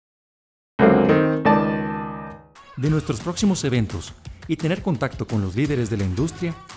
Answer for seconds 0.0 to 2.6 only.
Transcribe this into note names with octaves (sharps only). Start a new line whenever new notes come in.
C#2 F#2 D3 F#3 A#3 C4
D#3 C4
C#2 D#3 D5 A5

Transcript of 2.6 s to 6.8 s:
de nuestros próximos eventos y tener contacto con los líderes de la industria,